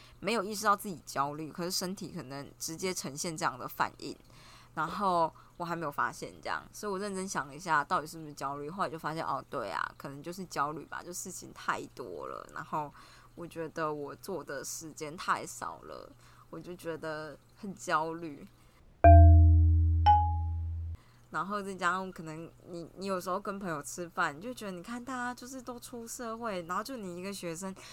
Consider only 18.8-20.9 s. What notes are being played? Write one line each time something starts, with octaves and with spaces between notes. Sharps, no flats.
E2
G#5